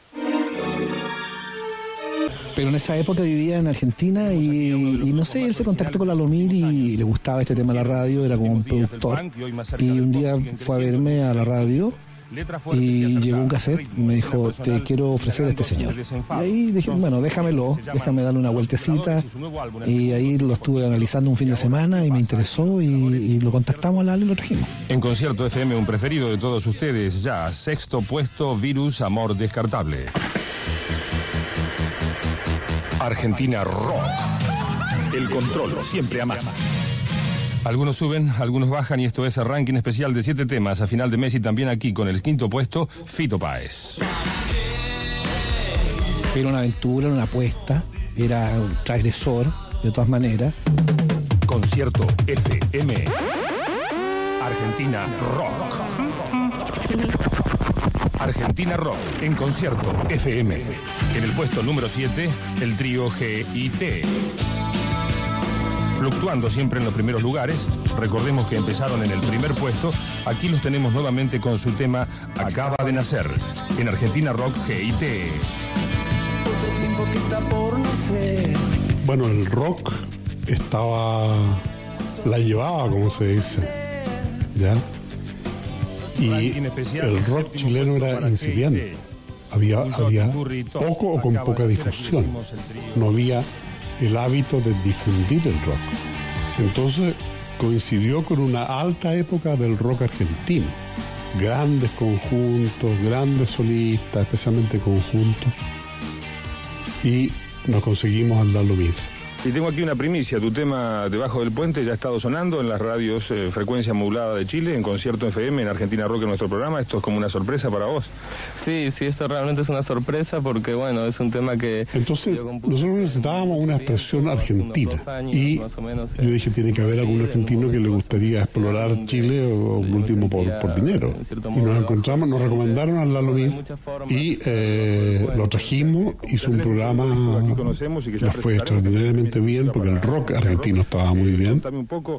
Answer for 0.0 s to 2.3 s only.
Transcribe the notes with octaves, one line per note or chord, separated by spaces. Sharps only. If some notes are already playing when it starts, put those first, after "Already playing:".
B3 D4 D#4 A#4 C5
D#2 F#3 A4 C#6 D#6 A6
A#5 D6 F6 G#6
G6 A6
A4
D#4 D5 D#5 A#6